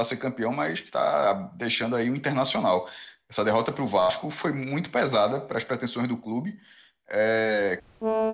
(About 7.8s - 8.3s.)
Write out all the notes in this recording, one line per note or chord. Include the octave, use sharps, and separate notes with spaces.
A3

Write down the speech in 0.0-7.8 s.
ser campeão, mas está deixando aí o Internacional. Essa derrota para o Vasco foi muito pesada para as pretensões do clube, é,